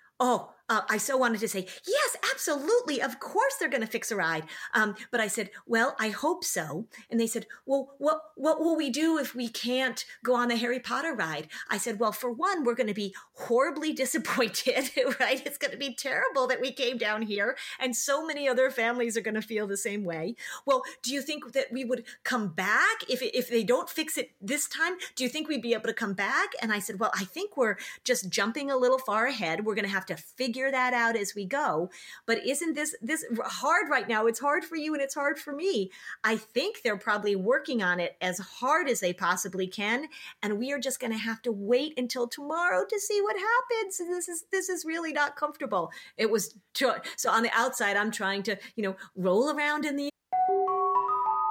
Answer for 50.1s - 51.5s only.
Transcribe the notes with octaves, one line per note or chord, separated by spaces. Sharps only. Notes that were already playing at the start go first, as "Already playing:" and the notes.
F#5
G4
C#6
B5
D#6
A5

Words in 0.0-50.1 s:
Oh, uh, I so wanted to say, yes, absolutely. Of course they're going to fix a ride. Um, but I said, well, I hope so. And they said, well, what, what will we do if we can't go on the Harry Potter ride? I said, well, for one, we're going to be horribly disappointed, right? It's going to be terrible that we came down here and so many other families are going to feel the same way. Well, do you think that we would come back if, if they don't fix it this time? Do you think we'd be able to come back? And I said, well, I think we're just jumping a little far ahead. We're going to have to figure that out as we go. But isn't this this hard right now? It's hard for you and it's hard for me. I think they're probably working on it as hard as they possibly can, and we are just going to have to wait until tomorrow to see what happens. This is this is really not comfortable. It was so on the outside, I'm trying to you know roll around in the